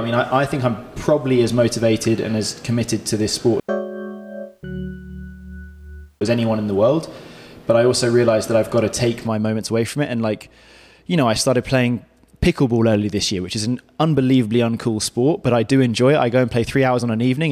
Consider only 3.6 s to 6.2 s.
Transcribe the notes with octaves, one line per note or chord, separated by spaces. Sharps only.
G#3 F#4 C#5 D5 E5 G6
D2 F#3 F#6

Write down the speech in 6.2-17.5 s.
as anyone in the world but I also realized that I've got to take my moments away from it. And like, you know, I started playing pickleball early this year, which is an unbelievably uncool sport, but I do enjoy it. I go and play three hours on an evening.